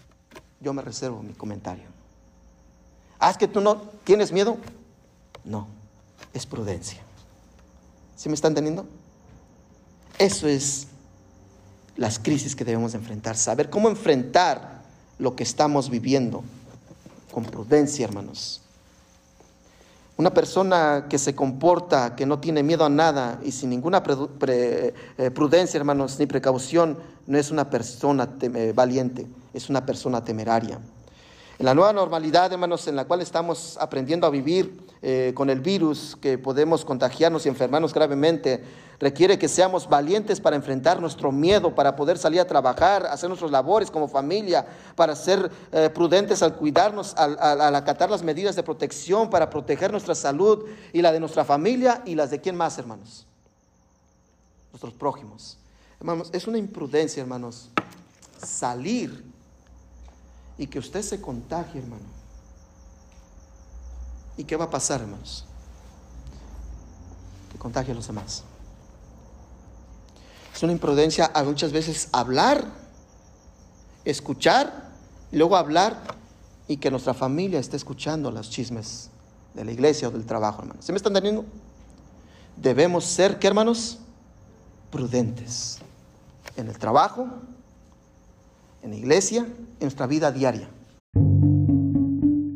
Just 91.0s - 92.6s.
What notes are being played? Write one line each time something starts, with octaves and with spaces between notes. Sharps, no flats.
G2 D3 C#4
D4
C#4
C#4
D4